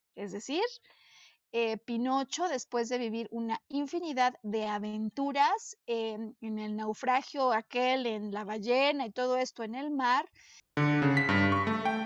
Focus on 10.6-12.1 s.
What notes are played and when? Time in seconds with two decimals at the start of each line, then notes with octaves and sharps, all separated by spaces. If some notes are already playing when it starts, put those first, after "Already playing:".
10.77 D3
11.02 C#3
11.17 B6
11.29 G2
11.52 C#6
11.67 A3
11.85 G5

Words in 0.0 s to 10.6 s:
Es decir, eh, Pinocho, después de vivir una infinidad de aventuras en el naufragio aquel, en la ballena y todo esto en el mar,